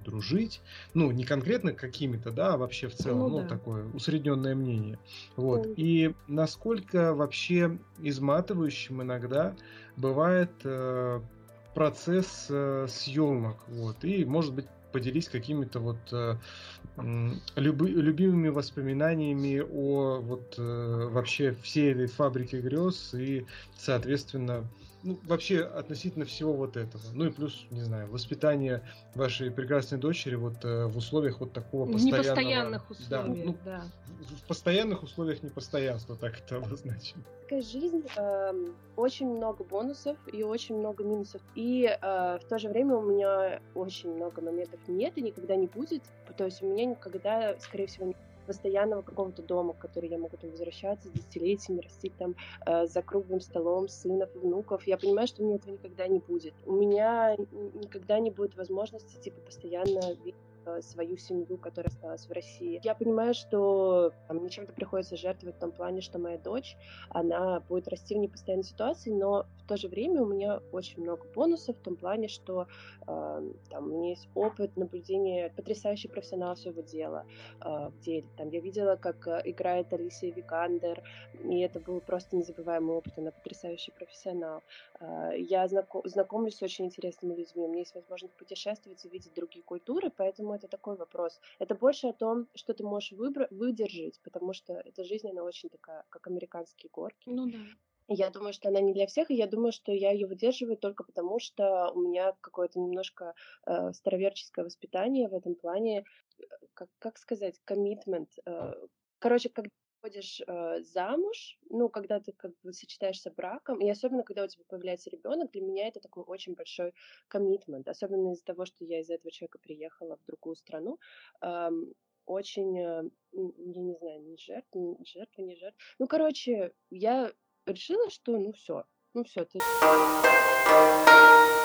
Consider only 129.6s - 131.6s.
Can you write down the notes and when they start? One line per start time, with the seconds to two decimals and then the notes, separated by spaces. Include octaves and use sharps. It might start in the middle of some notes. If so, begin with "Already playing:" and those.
Already playing: A#4
129.82 D#3 G3
130.24 C3 C5
130.66 D#3 G3
131.07 D#3 A#4